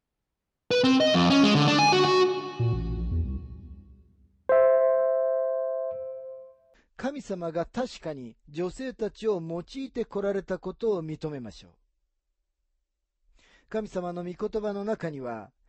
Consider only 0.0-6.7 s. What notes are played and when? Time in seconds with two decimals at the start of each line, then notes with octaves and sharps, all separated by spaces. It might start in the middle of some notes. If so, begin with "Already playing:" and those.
0.71 B4
0.84 C4
1.00 D#5
1.14 F2
1.30 C#4
1.43 G#3
1.55 D3
1.67 D4
1.79 G#5
1.92 F#4
2.05 F#4
2.59 A#2
2.73 A1
2.97 A#1
3.11 E2
3.25 C2
4.49 C5 E5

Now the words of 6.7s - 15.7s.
神様が確かに女性たちを用いてこられたことを認めましょう。神様の御言葉の中には、